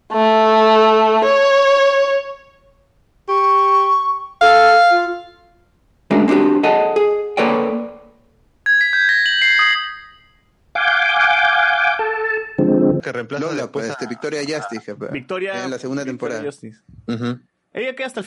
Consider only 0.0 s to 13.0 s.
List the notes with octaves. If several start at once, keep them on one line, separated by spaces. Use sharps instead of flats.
A3
C#5
G4 C#6
A4 F5
F4
G#3 A3 C#4 D4 F#4 A#4
C4 D4 D#4 F#4 G4
G#4 A4 D#5 F#5 A5
G#4
A#3 A4 B4 C#5 D5 G5
G#6
B6
G6
A#6
F#7
C7
D#6
F5 F#5 G#5 D6 G6
A4 A5
D3 F3 G#3 C4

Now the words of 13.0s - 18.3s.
que reemplaza Lola, después pues, a- este, Victoria Justice. Victoria. En la segunda Victoria temporada. Ella queda hasta el